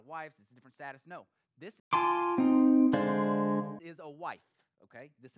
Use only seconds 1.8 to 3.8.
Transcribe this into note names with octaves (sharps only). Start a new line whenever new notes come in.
F4 G#5 A5 C6 D6
C4 D#4
D3 G#3 C5 D5 F5